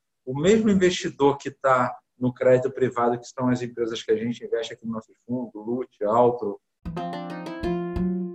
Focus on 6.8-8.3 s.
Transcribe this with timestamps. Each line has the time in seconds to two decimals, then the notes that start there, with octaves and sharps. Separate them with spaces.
6.85 E3
6.96 F3 C4
7.13 D4
7.30 D#4
7.46 E4
7.63 F3 F4
7.96 F#3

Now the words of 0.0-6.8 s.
o mesmo investidor que está no crédito privado, que são as empresas que a gente investe aqui no nosso fundo, LUT, Altro,